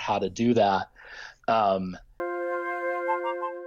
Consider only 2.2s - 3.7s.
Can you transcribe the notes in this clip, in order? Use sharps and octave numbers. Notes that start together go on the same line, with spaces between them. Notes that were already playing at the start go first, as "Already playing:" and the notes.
Already playing: F4 C5
A5 C6
A#5 D6
A5 C6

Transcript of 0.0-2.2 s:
how to do that. Um,